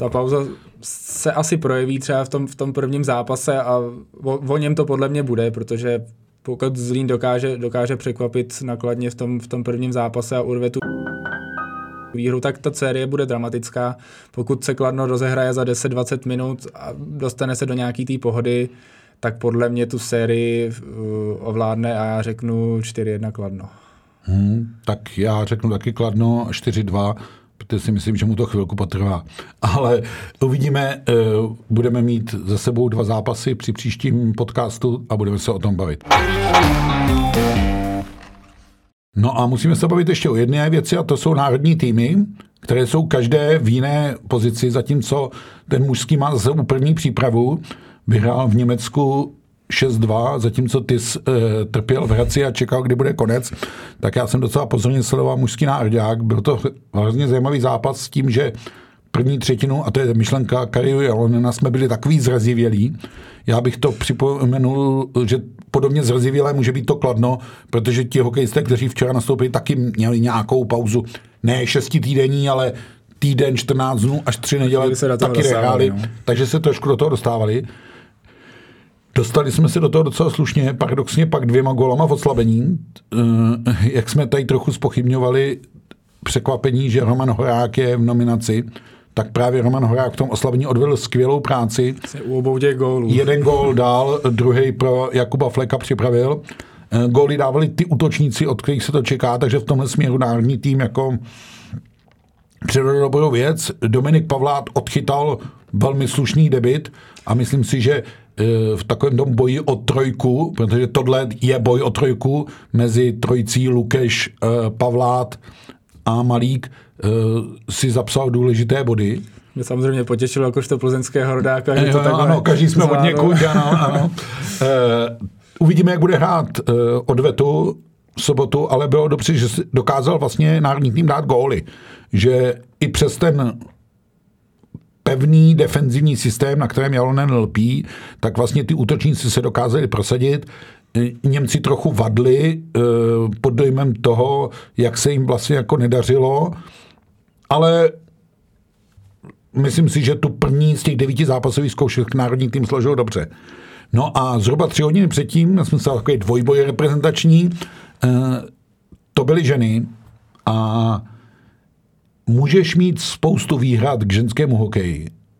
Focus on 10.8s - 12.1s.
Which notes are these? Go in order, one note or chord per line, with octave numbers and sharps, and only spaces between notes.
E2 C3 D#3 G3 C4 F#6
F#6
F#6
G6
D#6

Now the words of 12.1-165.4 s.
výhru, tak ta série bude dramatická. Pokud se Kladno rozehraje za 10-20 minut a dostane se do nějaký té pohody, tak podle mě tu sérii uh, ovládne a já řeknu 4-1 Kladno. Hmm, tak já řeknu taky Kladno 4-2, protože si myslím, že mu to chvilku potrvá. Ale uvidíme, uh, budeme mít za sebou dva zápasy při příštím podcastu a budeme se o tom bavit. No a musíme se bavit ještě o jedné věci a to jsou národní týmy, které jsou každé v jiné pozici, zatímco ten mužský má zase první přípravu vyhrál v Německu 6-2, zatímco ty jsi, e, trpěl v Hradci a čekal, kdy bude konec, tak já jsem docela pozorně sledoval mužský národák. Byl to hrozně zajímavý zápas s tím, že první třetinu, a to je myšlenka Kariu Jalonena, jsme byli takový zrazivělí. Já bych to připomenul, že podobně zrazivělé může být to kladno, protože ti hokejisté, kteří včera nastoupili, taky měli nějakou pauzu. Ne šestitýdenní, ale týden, 14 dnů až tři neděle taky nehráli, no. takže se trošku do toho dostávali. Dostali jsme se do toho docela slušně, paradoxně pak dvěma golama v oslabení. Eh, jak jsme tady trochu spochybňovali překvapení, že Roman Horák je v nominaci, tak právě Roman Horák v tom oslabení odvedl skvělou práci. U obou těch gólů. Jeden gól dal, druhý pro Jakuba Fleka připravil. Eh, góly dávali ty útočníci, od kterých se to čeká, takže v tomhle směru národní tým jako předvedl dobrou věc. Dominik Pavlát odchytal velmi slušný debit a myslím si, že v takovém tom boji o trojku, protože tohle je boj o trojku mezi trojicí Lukeš, eh, Pavlát a Malík, eh, si zapsal důležité body. Mě samozřejmě potěšilo jakožto plzeňského rodáka. Že to ano, každý jsme od někud, ano, ano. Uvidíme, jak bude hrát odvetu sobotu, ale bylo dobře, že dokázal vlastně národní tým dát góly. Že i přes ten pevný defenzivní systém, na kterém Jalonen lpí, tak vlastně ty útočníci se dokázali prosadit. Němci trochu vadli eh, pod dojmem toho, jak se jim vlastně jako nedařilo, ale myslím si, že tu první z těch devíti zápasových zkoušek národní tým složil dobře. No a zhruba tři hodiny předtím, jsme se takový dvojboj reprezentační, eh, to byly ženy a můžeš mít spoustu výhrad k ženskému hokeji,